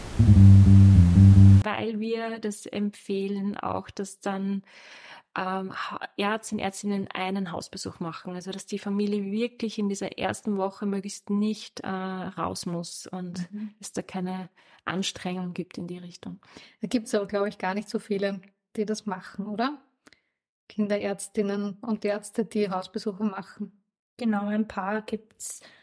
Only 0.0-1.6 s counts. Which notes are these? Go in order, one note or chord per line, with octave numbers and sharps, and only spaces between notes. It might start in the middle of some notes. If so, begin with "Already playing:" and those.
A#2
G#2
G2
G2
F2
G2
G2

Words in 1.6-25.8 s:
weil wir das empfehlen, auch dass dann ähm, Ärzte und Ärztinnen einen Hausbesuch machen. Also dass die Familie wirklich in dieser ersten Woche möglichst nicht äh, raus muss und mhm. es da keine Anstrengung gibt in die Richtung. Da gibt es aber, glaube ich, gar nicht so viele, die das machen, oder? Kinderärztinnen und Ärzte, die Hausbesuche machen. Genau, ein paar gibt's.